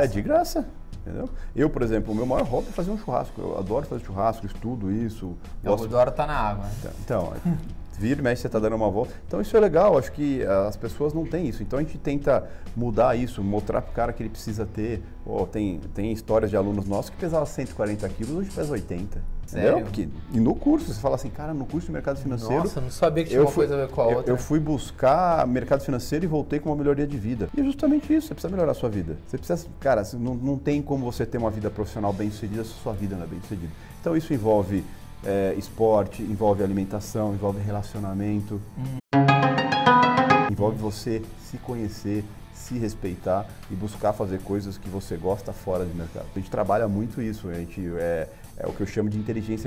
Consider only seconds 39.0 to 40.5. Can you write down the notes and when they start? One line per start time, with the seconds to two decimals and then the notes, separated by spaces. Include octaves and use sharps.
39.13 C#3
39.28 G#4
39.43 C4
39.58 A#5
39.72 G#5
39.86 B3
40.03 E5
40.17 C4
40.30 G#4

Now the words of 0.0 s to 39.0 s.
É de graça. Entendeu? Eu, por exemplo, o meu maior hobby é fazer um churrasco. Eu adoro fazer churrasco, estudo isso. O Gosto... Rodoro tá na água. Então, vira e mexe, você está dando uma volta. Então isso é legal, acho que ah, as pessoas não têm isso. Então a gente tenta mudar isso, mostrar pro cara que ele precisa ter. Pô, tem, tem histórias de alunos nossos que pesavam 140 quilos, hoje pesa 80. Sério? Porque, e no curso, você fala assim, cara, no curso de mercado financeiro. Nossa, não sabia que tinha uma fui, coisa a ver com a eu- outra. Eu fui buscar mercado financeiro e voltei com uma melhoria de vida. E é justamente isso, você precisa melhorar a sua vida. Você precisa, cara, não, não tem como você ter uma vida profissional bem sucedida se a sua vida não é bem sucedida. Então isso envolve é, esporte, envolve alimentação, envolve relacionamento, Uhum.